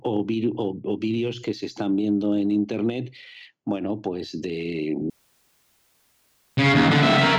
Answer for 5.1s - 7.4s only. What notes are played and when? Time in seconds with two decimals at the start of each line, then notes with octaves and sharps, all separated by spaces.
6.58 C#3
6.75 D#2
6.90 D3
7.03 C#2 E5
7.18 A#4 E5